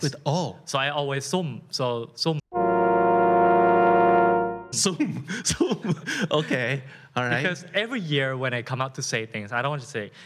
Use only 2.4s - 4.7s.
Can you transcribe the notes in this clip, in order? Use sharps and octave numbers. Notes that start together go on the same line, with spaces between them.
A1 F#3 F4 A#4